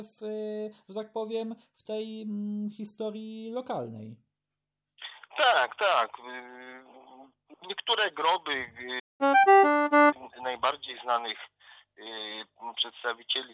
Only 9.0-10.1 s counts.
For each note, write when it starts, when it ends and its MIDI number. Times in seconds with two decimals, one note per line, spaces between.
9.21 9.32 61
9.34 9.43 79
9.47 9.63 67
9.63 9.86 62
9.92 10.09 62